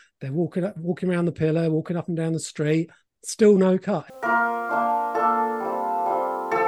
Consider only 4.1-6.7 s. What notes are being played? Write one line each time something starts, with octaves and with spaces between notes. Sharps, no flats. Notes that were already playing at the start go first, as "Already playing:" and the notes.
Already playing: C4
A#3 F4 A#4
A#3 D4 F4
A#3 D4 F4 A4
G3 C4 F4
G3 C4 F4
F3 C4 A4